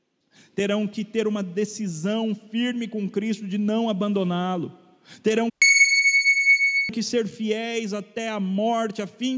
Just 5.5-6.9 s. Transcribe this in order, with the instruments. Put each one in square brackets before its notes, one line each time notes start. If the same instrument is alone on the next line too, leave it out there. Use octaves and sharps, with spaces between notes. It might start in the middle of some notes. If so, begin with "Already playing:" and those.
[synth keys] C#7